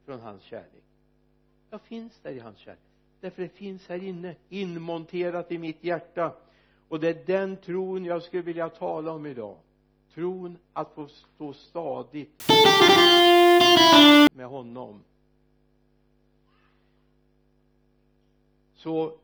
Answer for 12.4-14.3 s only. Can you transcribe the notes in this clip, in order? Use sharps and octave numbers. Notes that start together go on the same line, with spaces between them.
A4
G4
F4
G4
F4
F4
E4
D4